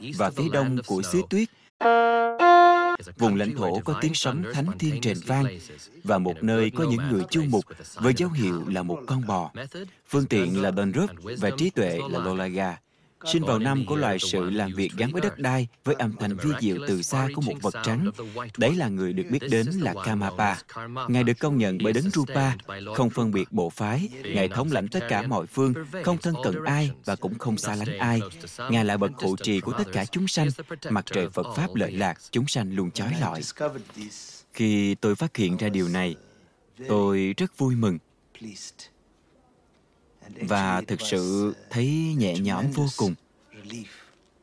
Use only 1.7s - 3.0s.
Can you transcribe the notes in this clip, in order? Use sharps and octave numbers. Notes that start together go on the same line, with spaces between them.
A#3
F4 F5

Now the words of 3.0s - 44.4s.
vùng lãnh thổ có tiếng sấm thánh thiên rền vang và một nơi có những người chu mục với dấu hiệu là một con bò. Phương tiện là đòn rớp và trí tuệ là Lolaga sinh vào năm của loài sự làm việc gắn với đất đai với âm thanh vi diệu từ xa của một vật trắng. Đấy là người được biết đến là Kamapa. Ngài được công nhận bởi đấng Rupa, không phân biệt bộ phái, Ngài thống lãnh tất cả mọi phương, không thân cận ai và cũng không xa lánh ai. Ngài là bậc hộ trì của tất cả chúng sanh, mặt trời Phật Pháp lợi lạc, chúng sanh luôn chói lọi. Khi tôi phát hiện ra điều này, tôi rất vui mừng và thực sự thấy nhẹ nhõm vô cùng.